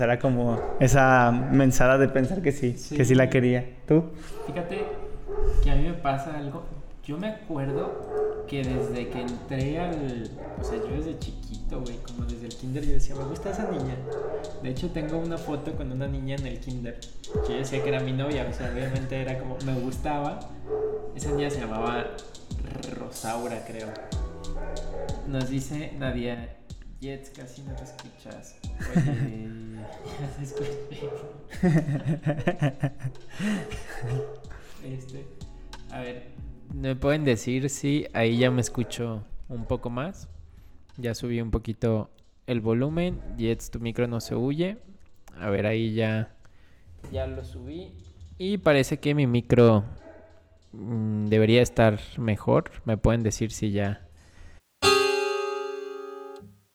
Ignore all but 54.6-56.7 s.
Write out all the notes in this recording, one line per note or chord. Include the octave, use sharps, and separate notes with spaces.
C#4 G4 G#4